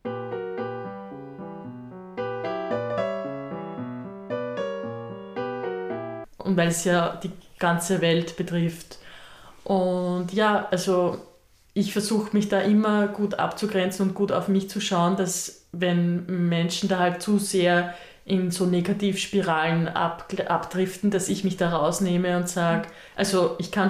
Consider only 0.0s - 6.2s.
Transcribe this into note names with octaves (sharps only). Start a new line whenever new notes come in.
A#2 G4 B4
F#3 F#4 A#4
A#2 G4 B4
G3
C#3
E3 G3
B2
F#3
A#2 G4 B4
F#3 E4 G4
A#2 B4 D5
D5
G3 C#5 E5
C#3
E3 G3
B2
G3
B2 B4 D5
G3 A#4 C#5
A#2
G3
B2 G4 B4
F#3 F#4 A#4
A#2 E4 G4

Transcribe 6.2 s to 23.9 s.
Und weil es ja die ganze Welt betrifft. Und ja, also ich versuche mich da immer gut abzugrenzen und gut auf mich zu schauen, dass wenn Menschen da halt zu sehr in so Negativspiralen ab, abdriften, dass ich mich da rausnehme und sage, also ich kann